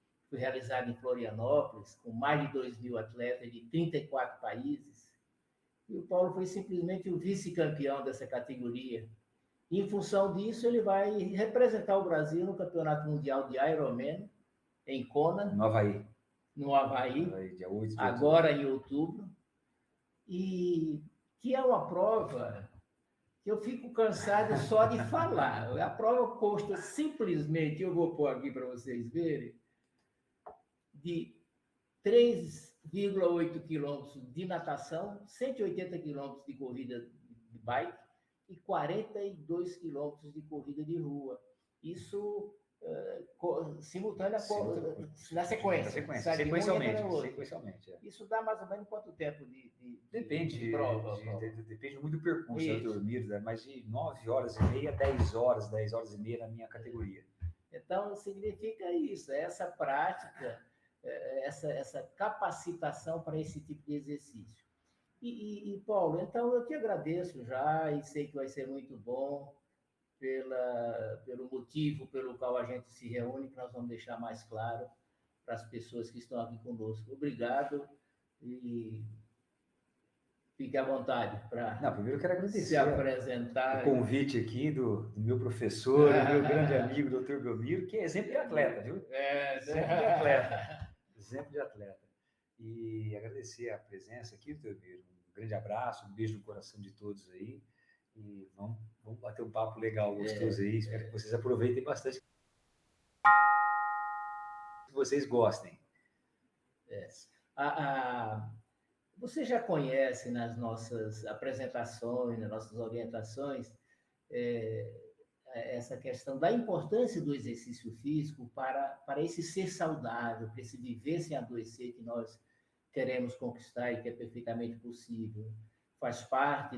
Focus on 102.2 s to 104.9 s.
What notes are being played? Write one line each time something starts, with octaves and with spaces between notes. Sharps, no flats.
G#5 C6 D#6 F6 A#6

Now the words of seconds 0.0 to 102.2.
que foi realizado em Florianópolis, com mais de 2 mil atletas de 34 países. E o Paulo foi simplesmente o vice-campeão dessa categoria. E, em função disso, ele vai representar o Brasil no Campeonato Mundial de Ironman, em Kona. No Havaí. No Havaí. Havaí dia 8 de agora em outubro e que é uma prova que eu fico cansado só de falar. A prova consta simplesmente, eu vou pôr aqui para vocês verem, de 3,8 quilômetros de natação, 180 quilômetros de corrida de bike e 42 quilômetros de corrida de rua. Isso uh, simultânea na sequência. sequência sequencialmente. sequencialmente é. Isso dá mais ou menos quanto tempo de, de depende, de prova? De, de, depende muito do percurso eu dormir, né? mas de 9 horas e meia, 10 horas, 10 horas e meia na minha categoria. Então, significa isso, é essa prática, é, essa, essa capacitação para esse tipo de exercício. E, e, e, Paulo, então eu te agradeço já e sei que vai ser muito bom pela, pelo motivo pelo qual a gente se reúne, que nós vamos deixar mais claro para as pessoas que estão aqui conosco. Obrigado e fique à vontade para. Não, primeiro eu quero agradecer se apresentar. O convite aqui do, do meu professor, meu grande amigo, doutor Belmiro, que é exemplo de atleta, viu? É, exemplo de atleta. exemplo de atleta. E agradecer a presença aqui, doutor Belmiro. Um grande abraço, um beijo no coração de todos aí. E vamos, vamos bater um papo legal, gostoso é, aí. Espero é. que vocês aproveitem bastante,